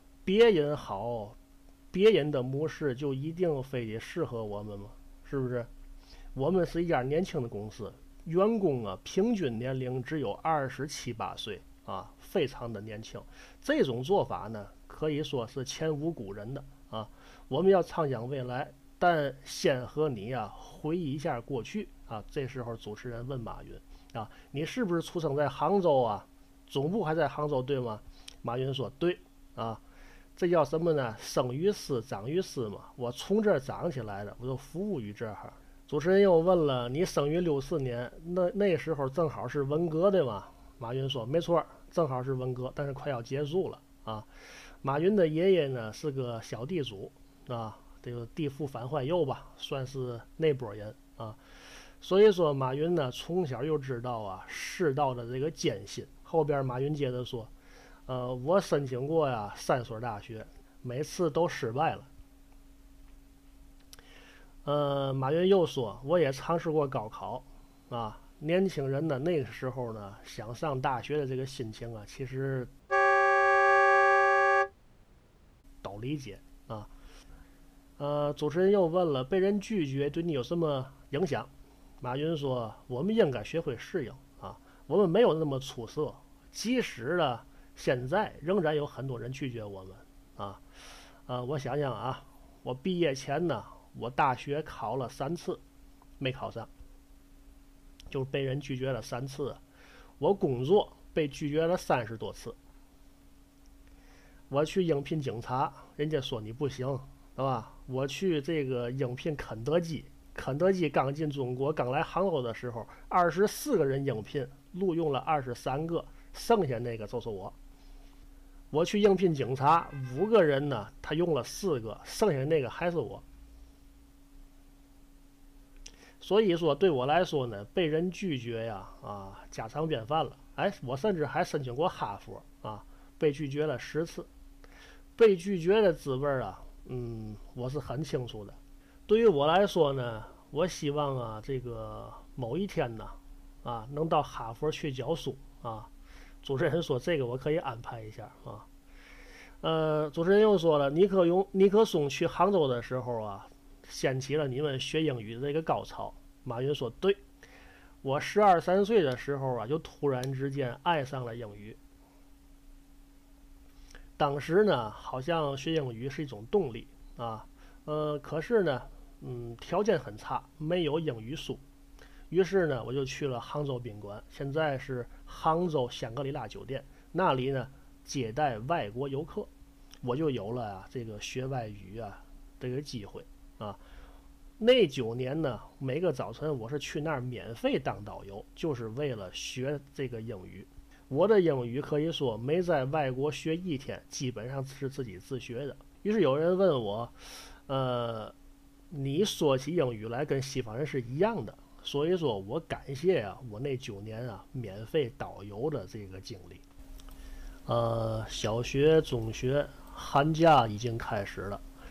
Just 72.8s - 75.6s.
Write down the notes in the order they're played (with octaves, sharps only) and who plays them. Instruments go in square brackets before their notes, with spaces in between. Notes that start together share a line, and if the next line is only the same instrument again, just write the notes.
[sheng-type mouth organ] G4 C#5